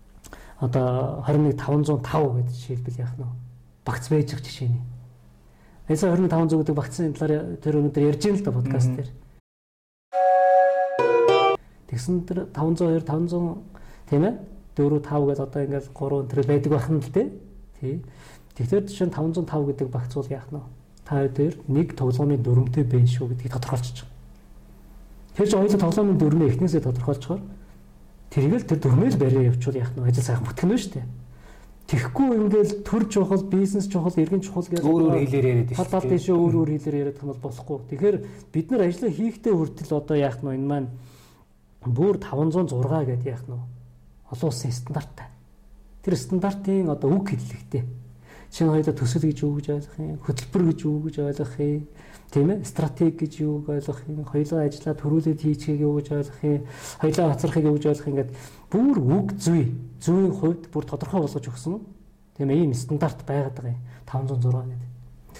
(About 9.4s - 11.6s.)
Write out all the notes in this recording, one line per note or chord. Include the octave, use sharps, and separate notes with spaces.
C#5 F#5
F4 A#4 B4
G4 E5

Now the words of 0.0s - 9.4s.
одоо 21505 гэдэг жишээлбэл яах нь багц байж байгаа жишээ нь. ISO 21500 гэдэг багцны талаар тэр өнөөдөр ярьж байна л да подкаст дээр.